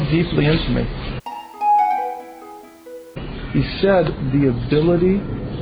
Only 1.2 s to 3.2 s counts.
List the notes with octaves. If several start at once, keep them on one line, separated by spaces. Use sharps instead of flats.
A#5
E4 A5
G#4
G#5
E4 F#5
G5
B4
E4
G#4
E4
B4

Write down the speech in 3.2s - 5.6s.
He said the ability